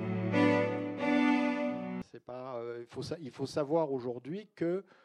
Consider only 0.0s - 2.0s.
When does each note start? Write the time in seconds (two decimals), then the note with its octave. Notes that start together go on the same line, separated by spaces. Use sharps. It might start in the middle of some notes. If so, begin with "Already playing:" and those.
Already playing: A2 F#3
0.33 B3 D4
0.98 B3 D4
1.64 B2 F#3